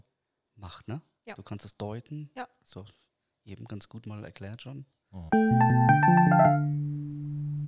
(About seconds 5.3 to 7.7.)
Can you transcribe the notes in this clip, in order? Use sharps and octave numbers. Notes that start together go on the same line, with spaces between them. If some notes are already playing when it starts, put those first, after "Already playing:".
A3 G5
B2
A5
B2
D3 G5
F3 A5
A5
D3 F5
E5
D3 F5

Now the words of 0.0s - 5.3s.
macht, ne? Ja. Du kannst es deuten. Ja. So eben ganz gut mal erklärt schon.